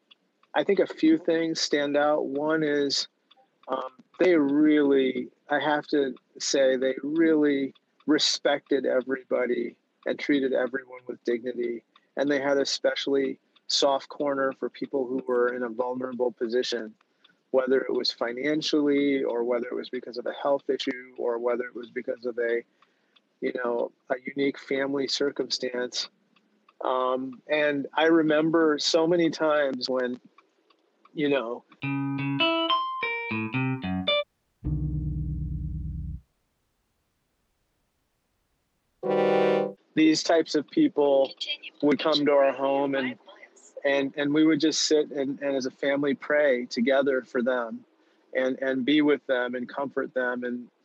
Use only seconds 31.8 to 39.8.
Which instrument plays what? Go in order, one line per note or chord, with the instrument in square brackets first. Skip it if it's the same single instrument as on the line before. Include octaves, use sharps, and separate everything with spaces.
[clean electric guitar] C#3
C#3
E4
C6
A#4
A2
C3
F#2
D5
[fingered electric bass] E1 B1 D3 D#3
[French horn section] D#3 G3 F#4 B4 C5